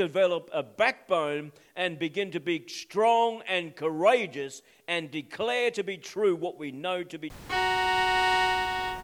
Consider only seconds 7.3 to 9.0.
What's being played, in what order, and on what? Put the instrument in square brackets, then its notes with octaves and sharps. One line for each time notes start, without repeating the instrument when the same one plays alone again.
[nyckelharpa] F#4 A#5